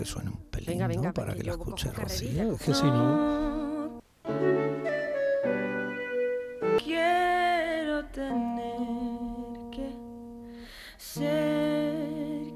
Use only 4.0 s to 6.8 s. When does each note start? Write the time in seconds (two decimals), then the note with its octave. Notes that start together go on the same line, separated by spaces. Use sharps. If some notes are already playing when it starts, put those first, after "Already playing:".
4.25 D3 A3 C#4 E4
4.40 F#4
4.55 A4
4.85 E5
4.89 D5
5.13 C#5
5.43 B2 G3 B3 D4 B4 C#5
6.61 E3 G3 A4